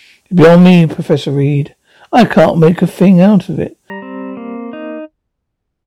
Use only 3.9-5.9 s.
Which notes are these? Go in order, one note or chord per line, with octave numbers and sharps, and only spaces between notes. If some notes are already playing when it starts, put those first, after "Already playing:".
Already playing: G3 A#5
C4
A#3
D#4